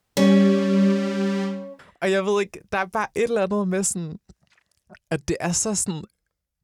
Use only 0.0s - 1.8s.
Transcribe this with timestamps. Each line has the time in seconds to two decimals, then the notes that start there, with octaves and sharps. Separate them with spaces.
0.17 G3 C#4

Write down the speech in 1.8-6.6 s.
Og jeg ved ikke, der er bare et eller andet med sådan, at det er så sådan